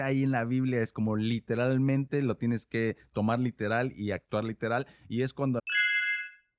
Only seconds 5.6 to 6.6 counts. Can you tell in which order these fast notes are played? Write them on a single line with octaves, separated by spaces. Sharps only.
E7 F#6 G#6 C7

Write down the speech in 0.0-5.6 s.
ahí en la Biblia es como literalmente lo tienes que tomar literal y actuar literal. Y es cuando,